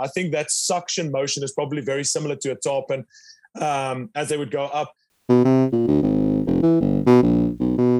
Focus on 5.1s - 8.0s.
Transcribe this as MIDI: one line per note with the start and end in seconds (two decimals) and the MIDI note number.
5.29 5.44 47
5.45 5.65 48
5.72 5.84 46
5.87 6.02 38
6.02 6.41 32
6.47 6.62 29
6.63 6.77 52
6.81 7.00 31
7.06 7.18 47
7.23 7.49 34
7.60 7.78 35
7.78 7.97 47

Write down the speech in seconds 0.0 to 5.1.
I think that suction motion is probably very similar to a tarpon um, as they would go up.